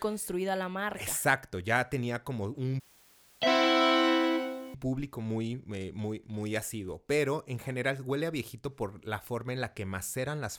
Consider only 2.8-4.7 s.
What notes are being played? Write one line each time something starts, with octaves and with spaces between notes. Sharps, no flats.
C4 E4 E5 F#5